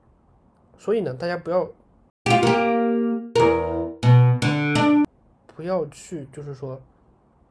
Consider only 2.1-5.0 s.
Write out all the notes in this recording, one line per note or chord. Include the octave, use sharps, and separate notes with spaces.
F4 G4
A#3 G4
E2 A#4
B2
D3
D4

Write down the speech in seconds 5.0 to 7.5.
不要去，就是说，